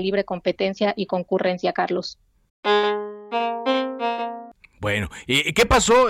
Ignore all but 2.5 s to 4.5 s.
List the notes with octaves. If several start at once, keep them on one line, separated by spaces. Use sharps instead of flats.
G#3
A#3
C4
A#3